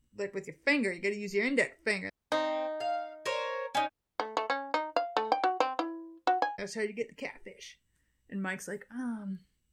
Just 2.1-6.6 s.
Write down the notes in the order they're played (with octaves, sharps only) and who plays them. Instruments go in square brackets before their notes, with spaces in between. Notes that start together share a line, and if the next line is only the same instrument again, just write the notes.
[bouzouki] C4 [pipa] D#4
[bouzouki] F5
A#4 C5 C#5
C#4 D#4
[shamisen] A3
A3
C#4
D#4
F5
A3
G5
F#4
C4
E4
F#4
G#5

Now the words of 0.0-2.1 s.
like with your finger. You gotta use your index finger.